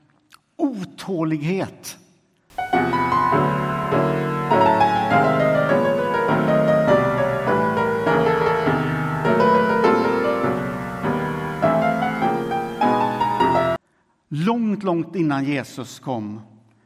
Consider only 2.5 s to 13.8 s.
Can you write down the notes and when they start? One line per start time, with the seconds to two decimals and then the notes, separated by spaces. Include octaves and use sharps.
2.58 F#5
2.73 E2 C3 F3 F#5
2.93 B5
3.12 C6
3.32 D2 D3 F#3 B3
3.92 D3 F#3 A#3 C#4 E4
4.51 A2 F#3 A3 C#4 E4 A#5
4.61 A#5
4.66 A5
4.80 G#5
4.95 G5
5.10 C3 D#3 G#3 C4 F5
5.24 E5
5.40 D#5
5.55 D5
5.69 A#2 F3 G#3 B3 C#5
5.84 C#5
5.98 B4
6.14 A#4
6.28 D#2 D#3 F#3 A3 C4 A#4
6.48 D#5
6.68 D#5
6.87 C2 B2 G3 D5
7.18 C#5
7.47 A2 E3 G3 B4
7.77 A#4
8.06 D#2 C#3 E3 A#4
8.26 A4
8.41 A#4
8.46 A4
8.66 E2 C3 D#3
9.25 A#2 F#3 A3 A#4
9.40 B4
9.54 B4
9.69 A#4
9.84 A#2 G3 C4 F4 A4
10.04 A#4
10.24 D5
10.43 C#2 B2 F#3
11.03 D#2 D#3 G3 B3
11.62 G2 E3 A3 C4 E5
11.82 F5
12.02 F#5
12.22 C#3 F3 A#3 G5
12.51 G5
12.81 B2 G#3 B3 D#4 G#5
13.01 A5
13.20 A#5
13.40 F2 C3 F3 A#5
13.55 E5